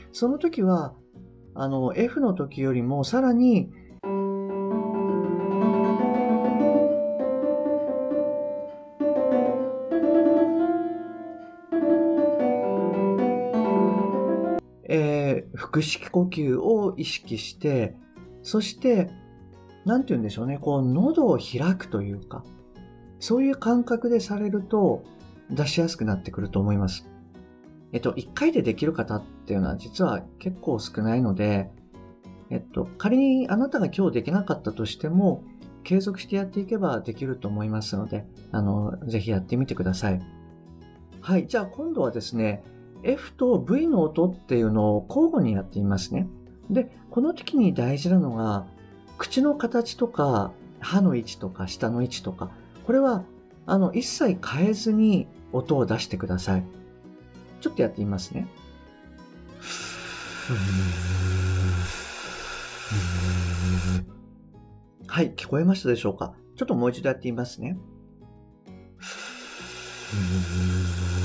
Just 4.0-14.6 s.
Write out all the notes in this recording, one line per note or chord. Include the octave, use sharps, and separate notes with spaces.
G3
G3
A3
G3
F3
F3
G3
G3
A3
G3
A3
B3
B3
A3
B3
D4
D4
C4
D4
D4
C4
D4
D4
C4
B3
C4
E4
D4
E4
D4
E4
F4
E4
D4
E4
D4
B3
G3
F3
G3
B3
A3
G3
F3
G3
G3
C4
E4
F4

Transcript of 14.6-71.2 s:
えー、腹式呼吸を意識して、そして、なんて言うんでしょうね、こう、喉を開くというか、そういう感覚でされると、出しやすくなってくると思います。えっと、一回でできる方っていうのは実は結構少ないので、えっと、仮にあなたが今日できなかったとしても、継続してやっていけばできると思いますので、あの、ぜひやってみてください。はい、じゃあ今度はですね、F と V の音っていうのを交互にやってみますね。で、この時に大事なのが、口の形とか、歯の位置とか、舌の位置とか、これは、あの、一切変えずに音を出してください。ちょっとやってみますね。はい、聞こえましたでしょうか？ちょっともう一度やってみますね。